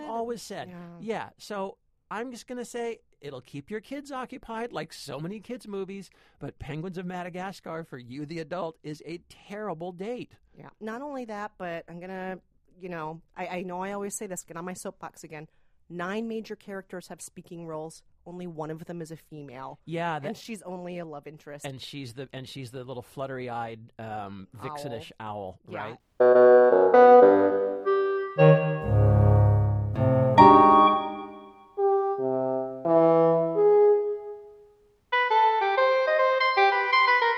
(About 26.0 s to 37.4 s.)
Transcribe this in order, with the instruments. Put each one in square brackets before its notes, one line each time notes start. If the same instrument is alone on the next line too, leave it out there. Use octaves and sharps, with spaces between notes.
[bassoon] B2
B2
F#2
B3
G2
[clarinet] G4
[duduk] D#3 [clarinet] C#5
[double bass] C#2 G#2
[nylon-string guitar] A2 [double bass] C3
[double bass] G#3 D#4 [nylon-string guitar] D4 F#4 G4 [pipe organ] G5 C#6 [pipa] A#5
[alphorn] G4
C3
E3
G#4
[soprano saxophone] B4
A4
G4
C5
D#5
C5
C6
G4
B4
C6
B4
A#4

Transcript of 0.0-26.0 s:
always said. Yeah. So I'm just going to say it'll keep your kids occupied, like so many kids' movies. But Penguins of Madagascar for you, the adult, is a terrible date. Yeah. Not only that, but I'm gonna, you know, I, I know I always say this. Get on my soapbox again. Nine major characters have speaking roles. Only one of them is a female. Yeah, that- and she's only a love interest. And she's the and she's the little fluttery-eyed, um, vixenish owl, yeah, right?